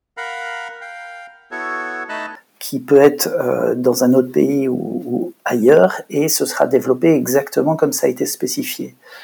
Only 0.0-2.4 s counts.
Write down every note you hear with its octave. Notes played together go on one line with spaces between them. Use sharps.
A#4 F5 F#5 A#5 B5
F5 G5
B3 E4 F#4 A4 C#5
A3 D#4 D#5 A5 B5 F#6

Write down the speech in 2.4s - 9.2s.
qui peut être euh, dans un autre pays ou, ou, ailleurs et ce sera développé exactement comme ça a été spécifié.